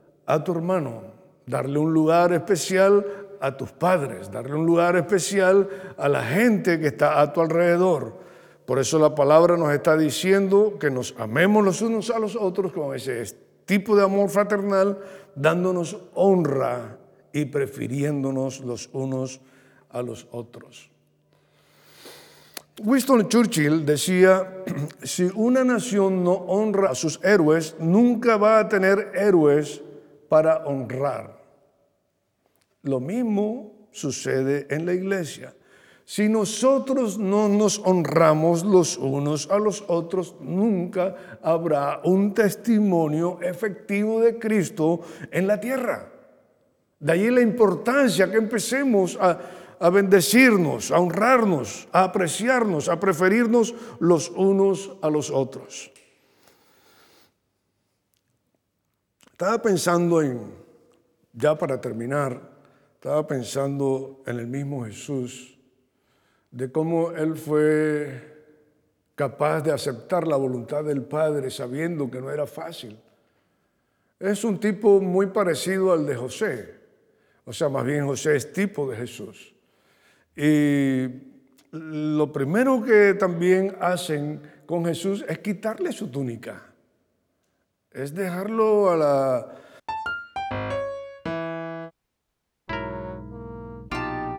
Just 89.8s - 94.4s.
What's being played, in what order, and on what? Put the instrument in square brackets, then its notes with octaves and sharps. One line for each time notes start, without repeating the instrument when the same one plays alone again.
[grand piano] A5
F6
G5
G#1
C#5
E3
[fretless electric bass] B1 G#2 [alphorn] F#3 [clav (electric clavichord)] E4 A#4
[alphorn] A#3
[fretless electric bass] A#1 B2 [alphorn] D#4 [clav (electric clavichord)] F4 [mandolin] G4 A5